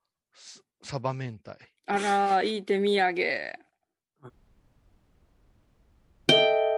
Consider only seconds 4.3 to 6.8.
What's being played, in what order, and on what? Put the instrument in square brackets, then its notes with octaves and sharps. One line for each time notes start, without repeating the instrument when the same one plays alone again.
[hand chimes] A4 D#5 E5 [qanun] G5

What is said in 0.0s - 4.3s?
すサバ明太、あらー、いい手土産。